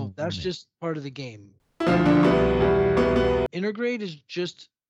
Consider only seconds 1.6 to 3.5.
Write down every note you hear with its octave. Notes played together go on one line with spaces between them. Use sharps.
E4
D2 D3 F3 F4
D3 D4
C2 B2 G3 B3
E2 B2 G3
C2 B2 G3 B3
B3